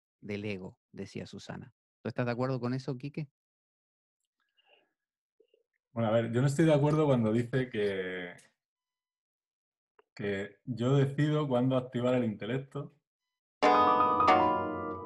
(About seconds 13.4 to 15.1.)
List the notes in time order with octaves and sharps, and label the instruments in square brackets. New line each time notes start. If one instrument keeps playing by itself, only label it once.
[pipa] D3 G#3 B3
[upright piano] D#6
D6
D#6
D#6
[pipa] D#3 F#3 A#3 F4 [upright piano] D6
[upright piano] B5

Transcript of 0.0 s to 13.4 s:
del ego, decía Susana. ¿Tú estás de acuerdo con eso, Quique? Bueno, a ver, yo no estoy de acuerdo cuando dice que, que yo decido cuándo activar el intelecto